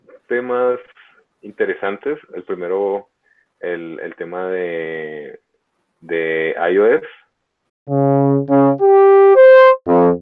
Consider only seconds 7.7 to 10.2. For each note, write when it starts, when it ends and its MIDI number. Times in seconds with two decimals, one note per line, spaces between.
7.89 8.38 49
8.48 8.71 49
8.81 9.35 67
9.36 9.70 72
9.88 10.10 41